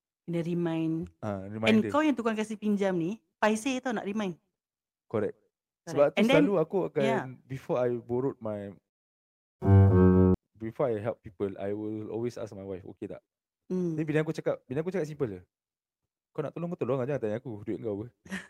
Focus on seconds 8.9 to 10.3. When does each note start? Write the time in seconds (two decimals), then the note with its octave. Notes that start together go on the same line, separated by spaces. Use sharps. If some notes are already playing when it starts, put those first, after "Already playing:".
9.63 G2
9.93 F#2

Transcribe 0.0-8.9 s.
kena remind Ah, and reminder. kau yang tukang kasih pinjam ni paiseh tau nak remind Correct. Sebab Correct. tu And then- selalu aku akan yeah. before I borrowed my